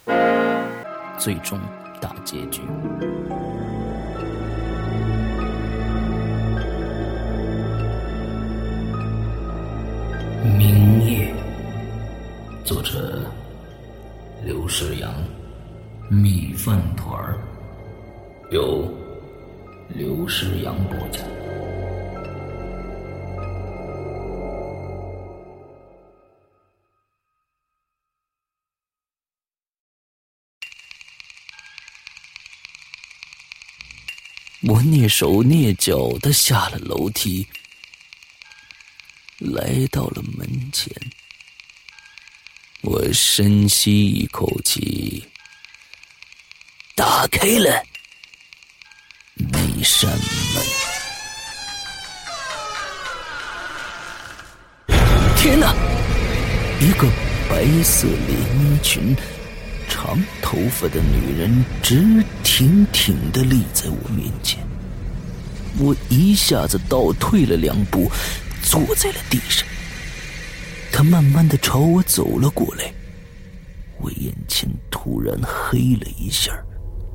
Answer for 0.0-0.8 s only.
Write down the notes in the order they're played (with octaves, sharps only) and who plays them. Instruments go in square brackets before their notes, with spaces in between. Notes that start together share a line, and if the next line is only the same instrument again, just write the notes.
[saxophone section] A#2 F3 G#3 C#4 F4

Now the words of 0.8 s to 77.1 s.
最终》。大结局。明夜，作者刘世阳，米饭团儿，由刘世阳播讲。我蹑手蹑脚的下了楼梯，来到了门前。我深吸一口气，打开了那扇门。天哪！一个白色连衣裙。长头发的女人直挺挺的立在我面前，我一下子倒退了两步，坐在了地上。她慢慢的朝我走了过来，我眼前突然黑了一下，